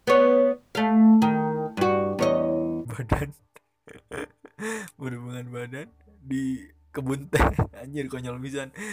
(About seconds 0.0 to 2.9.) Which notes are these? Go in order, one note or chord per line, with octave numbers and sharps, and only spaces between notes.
B3 C#5
A3 F5
D#3
G2 F#4
E2 C#5 D#5